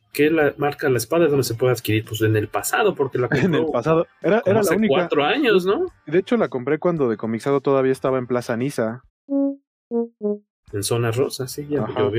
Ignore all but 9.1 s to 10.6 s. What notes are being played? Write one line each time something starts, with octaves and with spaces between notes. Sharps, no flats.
C#4
A#3
G#3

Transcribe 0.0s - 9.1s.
¿Qué la, marca la espada? ¿Dónde se puede adquirir? Pues en el pasado, porque la compré. en el pasado. Era, era hace la única. cuatro años, ¿no? De hecho, la compré cuando de Comixado todavía estaba en Plaza Niza.